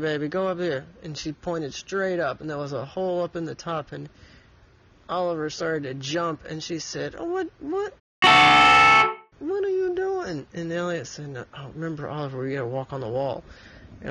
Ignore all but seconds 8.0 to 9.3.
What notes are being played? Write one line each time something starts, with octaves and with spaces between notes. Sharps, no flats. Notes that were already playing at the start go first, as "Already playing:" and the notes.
F#4 A4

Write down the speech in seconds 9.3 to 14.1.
what are you doing? And Elliot said, Oh, remember, Oliver, we gotta walk on the wall. And